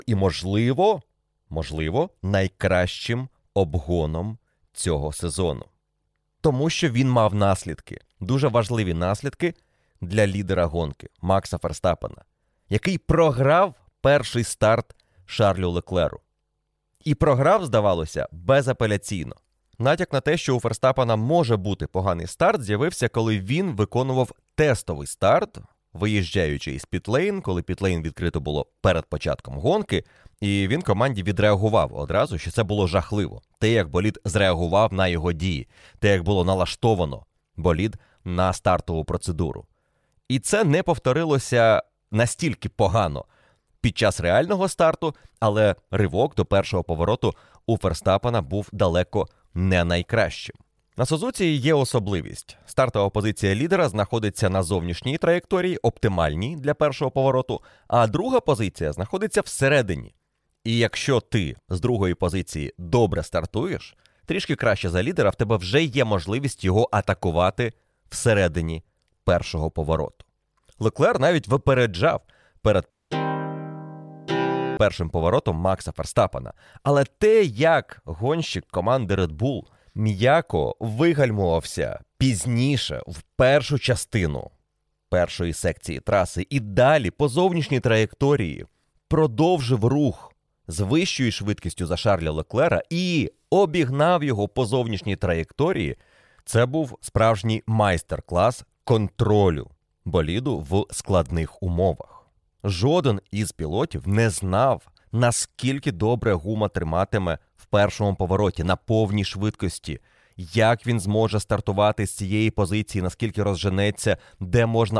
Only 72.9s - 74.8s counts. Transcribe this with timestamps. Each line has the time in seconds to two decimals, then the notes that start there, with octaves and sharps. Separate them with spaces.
73.12 D#3 G3 C4
74.28 C3 E3 G3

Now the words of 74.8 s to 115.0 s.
першим поворотом Макса Ферстапена. Але те, як гонщик команди Red Bull м'яко вигальмувався пізніше в першу частину першої секції траси і далі по зовнішній траєкторії продовжив рух з вищою швидкістю за Шарля Леклера і обігнав його по зовнішній траєкторії. Це був справжній майстер-клас контролю боліду в складних умовах. Жоден із пілотів не знав, наскільки добре гума триматиме в першому повороті на повній швидкості, як він зможе стартувати з цієї позиції, наскільки розженеться, де можна